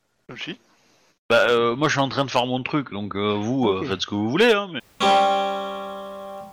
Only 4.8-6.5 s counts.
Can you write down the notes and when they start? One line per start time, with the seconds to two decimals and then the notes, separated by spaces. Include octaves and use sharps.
5.01 G3 C4 C#4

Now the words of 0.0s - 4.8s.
Si Bah, euh, moi, je suis en train de faire mon truc, donc euh, vous, euh, faites ce que vous voulez, hein, mais...